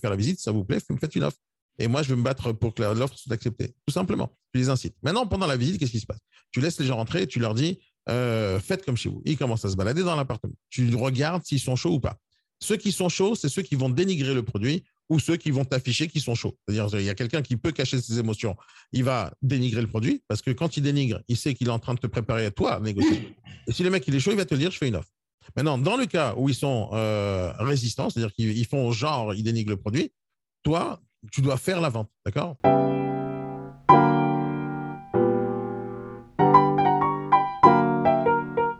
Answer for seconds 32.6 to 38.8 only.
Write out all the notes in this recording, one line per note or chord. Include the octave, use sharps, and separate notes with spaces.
C#3 G3 B3 E5 G5
D3 F#3 A#3 G5 B5
A#2 G3 B3
D3 G3 B3 F#5 A#5
G5 B5
G5
F#5 A#5
A#5 C#6
G5 B5
D3 F#3 A#3 G5 B5
E5 G5
A#4
A#4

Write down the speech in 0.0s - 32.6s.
faire la visite, ça vous plaît, vous me faites une offre. Et moi, je vais me battre pour que l'offre soit acceptée. Tout simplement. Tu les incites. Maintenant, pendant la visite, qu'est-ce qui se passe? Tu laisses les gens rentrer et tu leur dis, euh, faites comme chez vous. Ils commencent à se balader dans l'appartement. Tu regardes s'ils sont chauds ou pas. Ceux qui sont chauds, c'est ceux qui vont dénigrer le produit ou ceux qui vont t'afficher qui sont chauds. C'est-à-dire, il y a quelqu'un qui peut cacher ses émotions. Il va dénigrer le produit parce que quand il dénigre, il sait qu'il est en train de te préparer à toi à négocier. Et si le mec il est chaud, il va te dire je fais une offre. Maintenant, dans le cas où ils sont euh, résistants, c'est-à-dire qu'ils ils font genre, ils dénigrent le produit, toi, tu dois faire la vente, d'accord?